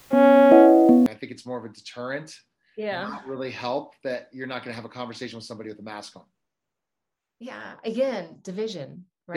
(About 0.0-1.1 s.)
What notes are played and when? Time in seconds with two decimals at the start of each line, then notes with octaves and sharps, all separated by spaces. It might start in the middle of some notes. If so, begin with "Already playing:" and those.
0.13 B3 C#4
0.51 E4 B4 D#5 F#5
0.89 B3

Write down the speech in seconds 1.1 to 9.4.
I think it's more of a deterrent yeah. not really help that you're not going to have a conversation with somebody with a mask on. Yeah again division right?